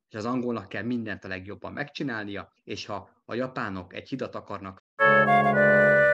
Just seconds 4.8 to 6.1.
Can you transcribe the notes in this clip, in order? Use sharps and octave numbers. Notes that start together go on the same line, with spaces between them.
D2 C#3 G#3 A4 C#5
C#5 F5
F5
B4 D5